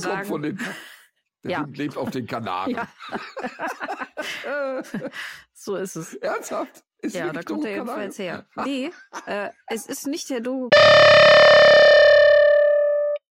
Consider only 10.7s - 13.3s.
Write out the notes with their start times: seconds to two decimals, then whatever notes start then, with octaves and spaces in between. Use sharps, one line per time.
10.73 D5 D#5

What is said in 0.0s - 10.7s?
sagen. Von den, der ja. Hund lebt auf den Kanaren. Ja. so ist es. Ernsthaft? Ist ja, da kommt er jedenfalls her. Nee, äh, es ist nicht der Dogo